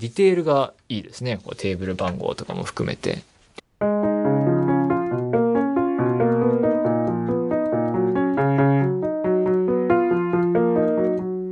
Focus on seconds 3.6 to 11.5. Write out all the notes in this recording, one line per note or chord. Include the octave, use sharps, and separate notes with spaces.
G#3
D#4
C#3
F3
C#4
F4
B2
A#3
C#4
F4
B2
A#3
B3
D#4
A#2
F3
B3
D#4
A#2
F#3
C#4
C#3
C#3
F#3
D#4
F#3
F#3
B3
F4
F3
F3
A#3
D#4
F#3
F#3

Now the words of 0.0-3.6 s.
ディテールがいいですね。こうテーブル番号とかも含めて。